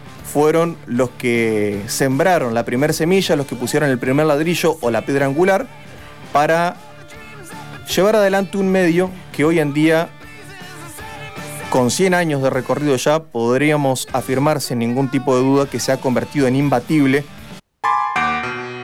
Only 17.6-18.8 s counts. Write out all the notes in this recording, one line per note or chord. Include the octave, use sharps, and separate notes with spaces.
G#5 A5 B5 C6 D6 A6
D#2 F#5 D6 G6 C7 D7
B2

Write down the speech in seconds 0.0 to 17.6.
fueron los que sembraron la primera semilla, los que pusieron el primer ladrillo o la piedra angular para llevar adelante un medio que hoy en día, con 100 años de recorrido ya, podríamos afirmar sin ningún tipo de duda que se ha convertido en imbatible